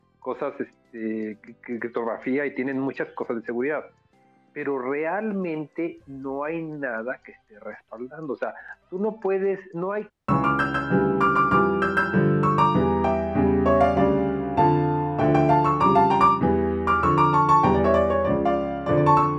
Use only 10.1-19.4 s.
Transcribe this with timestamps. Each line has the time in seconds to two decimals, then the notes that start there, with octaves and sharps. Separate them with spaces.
10.28 C#2 C#3 E3 C#6 E6
10.44 D6 F6
10.59 E6 G6
10.74 E6 G6
10.90 D2 C#3 E3 G3
11.21 D6 F6
11.35 D6 F6
11.51 F2 E3 G3 D6 F6
11.82 E6 G6
11.97 E6 G6
12.13 G2 D3 F3
12.43 C#6 E6
12.58 A#5 D6
12.74 E2 E3 G3
13.04 E5 G5
13.35 E2 C#3 G3
13.66 C#5 E5
13.81 D5 F5
13.96 D2 C#3 G3 D5 F5
14.57 F2 D3 F3 F5 A5
15.19 D2 D3 F3 E5 G5
15.34 E5 G5
15.49 F5 A5
15.64 C#6 E6
15.80 F2 C#3 G3 A#5 D6
15.95 F5 A5
16.10 G5 A#5
16.20 A#5 D6
16.41 E2 E3 G3
16.87 D6 F6
17.02 F2 D3 F3 C#6 E6
17.17 A#5 D6
17.33 A5 C#6
17.49 A5 C#6
17.63 E2 E3 G3 G5 A#5
17.74 D5
17.84 C#5 E5
17.94 D5
18.10 C#5
18.25 C#2 C#3 F3 D5
18.45 D5 F5
18.86 F3 D5
18.89 F2 D3
18.97 D5
19.06 A5 C#6
19.17 C#6 E6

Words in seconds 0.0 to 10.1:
cosas, este, criptografía y tienen muchas cosas de seguridad. Pero realmente no hay nada que esté respaldando. O sea, tú no puedes, no hay,